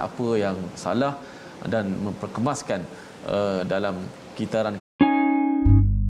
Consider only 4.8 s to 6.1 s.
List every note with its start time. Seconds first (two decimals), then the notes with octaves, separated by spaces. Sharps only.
5.01 C#4 D#4 G#5
5.65 G1 G2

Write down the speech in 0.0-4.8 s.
apa yang salah dan memperkemaskan uh, dalam kitaran